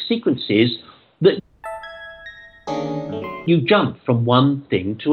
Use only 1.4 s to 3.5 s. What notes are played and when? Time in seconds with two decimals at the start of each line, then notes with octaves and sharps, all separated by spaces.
1.64 E5 A5
1.83 G#6
2.26 A#6
2.67 D3 D#3 A#3 C#4 D4 G#4
3.09 G2 A3
3.22 F#3 C6